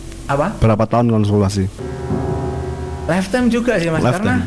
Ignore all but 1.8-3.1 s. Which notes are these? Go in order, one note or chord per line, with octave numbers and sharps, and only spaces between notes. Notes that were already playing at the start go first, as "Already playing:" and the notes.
Already playing: E1 D2 C3
E1 D2 C3